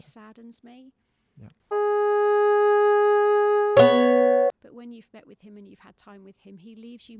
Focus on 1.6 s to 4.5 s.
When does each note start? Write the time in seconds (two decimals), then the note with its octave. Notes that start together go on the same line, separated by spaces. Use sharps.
1.72 G#4
3.77 B3 C#5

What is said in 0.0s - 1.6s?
saddens me. Yeah.